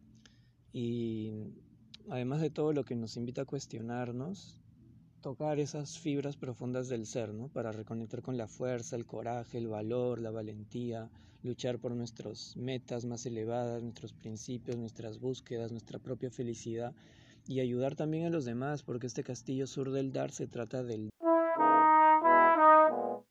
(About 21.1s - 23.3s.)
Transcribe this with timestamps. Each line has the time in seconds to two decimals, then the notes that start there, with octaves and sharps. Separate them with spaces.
21.24 E4
21.56 C#3 E3 A#3 D#4
22.23 B2 G#3 B3 E4
22.56 D#4
22.89 A#2 G#3 B3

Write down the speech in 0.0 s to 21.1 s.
y además de todo lo que nos invita a cuestionarnos, tocar esas fibras profundas del ser, ¿no? Para reconectar con la fuerza, el coraje, el valor, la valentía, luchar por nuestras metas más elevadas, nuestros principios, nuestras búsquedas, nuestra propia felicidad y ayudar también a los demás, porque este castillo sur del dar se trata del